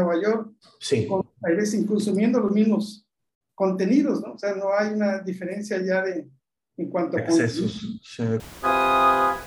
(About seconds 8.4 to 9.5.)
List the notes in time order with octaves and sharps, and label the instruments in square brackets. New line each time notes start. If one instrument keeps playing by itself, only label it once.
[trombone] C3 [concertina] F4 B4 G#5 [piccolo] D#6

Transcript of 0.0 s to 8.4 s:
Nueva York. Sí. Con, a veces consumiendo los mismos contenidos, ¿no? O sea, no hay una diferencia ya de, en cuanto a Excesos de